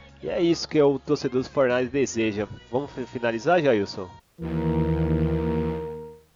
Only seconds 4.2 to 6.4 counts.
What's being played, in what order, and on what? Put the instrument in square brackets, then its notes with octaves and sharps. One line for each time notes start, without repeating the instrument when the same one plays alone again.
[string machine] D#2 [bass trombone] E3 [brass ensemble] A#4